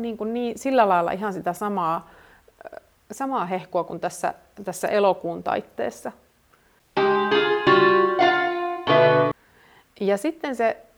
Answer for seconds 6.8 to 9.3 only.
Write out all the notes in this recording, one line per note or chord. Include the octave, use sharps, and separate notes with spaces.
G#3 G4
F4 G#4
G3 F4 F#4
F4 F5 F#5
B2 D3 B4 E5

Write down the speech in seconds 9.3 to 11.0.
Ja sitten se,